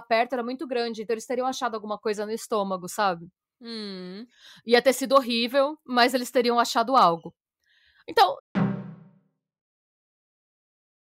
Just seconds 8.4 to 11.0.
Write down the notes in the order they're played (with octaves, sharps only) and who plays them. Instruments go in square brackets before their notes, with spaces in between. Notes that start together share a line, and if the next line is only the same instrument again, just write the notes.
[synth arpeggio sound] C3 D#3 E3 F#3 G3 C4